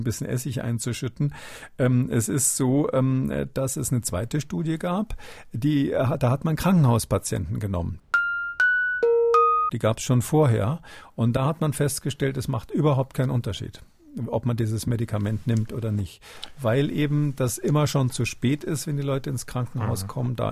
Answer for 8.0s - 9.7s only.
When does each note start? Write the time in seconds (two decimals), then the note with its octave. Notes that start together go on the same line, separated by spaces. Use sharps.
8.14 F6
8.60 F#6
9.03 A#4
9.34 D#6